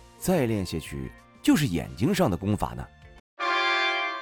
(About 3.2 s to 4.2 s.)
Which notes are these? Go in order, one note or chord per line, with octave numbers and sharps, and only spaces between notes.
E4 F4 G4 C#5 C6 D6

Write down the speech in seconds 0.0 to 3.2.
再练下去？就是眼睛上的功法呢。